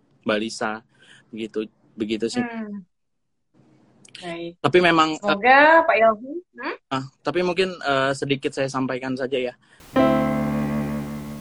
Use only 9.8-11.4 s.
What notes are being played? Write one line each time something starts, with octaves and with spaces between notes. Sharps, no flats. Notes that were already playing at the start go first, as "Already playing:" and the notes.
D2 C4 E4